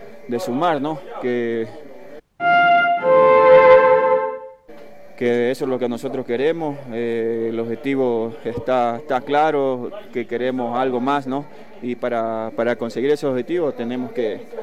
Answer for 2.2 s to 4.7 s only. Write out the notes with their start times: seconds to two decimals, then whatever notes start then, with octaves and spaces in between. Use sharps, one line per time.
2.42 F5
3.02 A4 C5